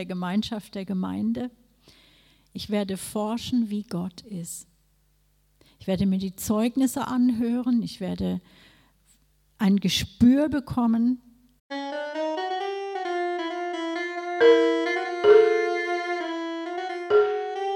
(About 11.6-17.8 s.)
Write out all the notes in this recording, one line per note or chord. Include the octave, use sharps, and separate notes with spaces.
C#4
D4
D#4
F#4
F#4
G4
F#4
F4
E4
F4
E4
F4
F4
E4 A#4
F4
F#4
F4
G#4
A4
E4
F4
F#4
F4
F#4 G#4
G4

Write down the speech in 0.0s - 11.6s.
Gemeinschaft der Gemeinde. Ich werde forschen, wie Gott ist. Ich werde mir die Zeugnisse anhören, ich werde ein Gespür bekommen